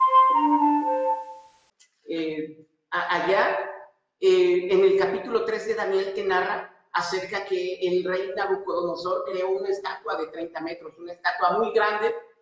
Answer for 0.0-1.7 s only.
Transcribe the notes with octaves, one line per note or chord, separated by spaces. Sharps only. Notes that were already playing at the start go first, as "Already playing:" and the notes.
Already playing: C6
C5
D4 A#5
A#5
D4 A5
C5 A5